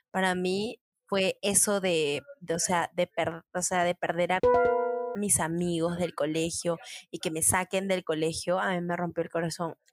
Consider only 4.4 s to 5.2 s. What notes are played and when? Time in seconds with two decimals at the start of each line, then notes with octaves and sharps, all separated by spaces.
4.43 B4
4.54 F5
4.65 A#4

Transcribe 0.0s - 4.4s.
para mí fue eso de, de, o, sea, de per- o sea, de perder a